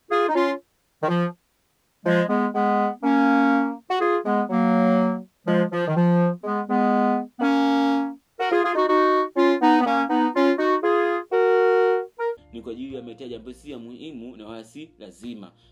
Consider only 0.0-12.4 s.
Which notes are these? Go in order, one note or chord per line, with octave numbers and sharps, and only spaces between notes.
F4 G#4
D#4
C#4 F4
D#3
F3
F3 G#3
G#3 B3
G#3 B3
A#3 C#4
F#4
F4 G#4
G#3 B3
F#3 A#3
F3 G#3
F3
D#3
F3
G#3 B3
G#3 B3
B3
A#3 C#4
F#4 A#4
F4 G#4
F4 G#4
D#4 F#4
D#4 F#4
C#4 F4
B3 D#4
B3
A#3 C#4
B3 D#4
C#4 F4
D#4 F#4
F4 G#4
F#4 A#4
A#4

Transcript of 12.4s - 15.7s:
ni kwa ajili ya mahitaji ambayo si ya muhimu na wala si lazima.